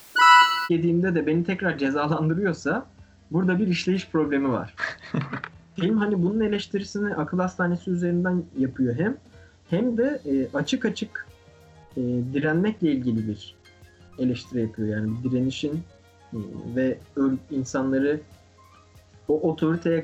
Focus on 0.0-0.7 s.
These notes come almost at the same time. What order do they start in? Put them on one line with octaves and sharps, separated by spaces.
F#6 B5 E6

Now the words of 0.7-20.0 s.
yediğimde de beni tekrar cezalandırıyorsa burada bir işleyiş problemi var. Film hani bunun eleştirisini akıl hastanesi üzerinden yapıyor hem hem de e, açık açık e, direnmekle ilgili bir eleştiri yapıyor. Yani direnişin e, ve insanları o otoriteye